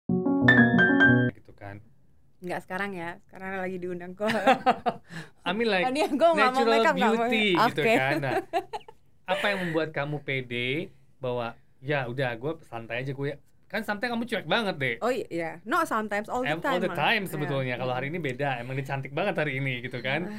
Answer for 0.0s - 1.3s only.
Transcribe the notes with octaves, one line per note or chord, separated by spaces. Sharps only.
F#3
C#4
B2
A6
A#3 G#6
F#3 G6
C#4
G6
B2